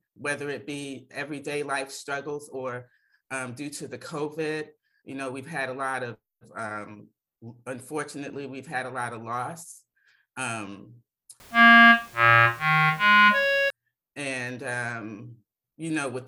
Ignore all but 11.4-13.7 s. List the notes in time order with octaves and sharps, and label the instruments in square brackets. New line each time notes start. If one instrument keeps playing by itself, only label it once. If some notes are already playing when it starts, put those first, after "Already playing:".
[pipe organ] A#3
A#2
D#3
G#3
C#5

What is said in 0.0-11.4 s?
whether it be everyday life struggles or um, due to the COVID, you know, we've had a lot of, um, unfortunately, we've had a lot of loss. Um,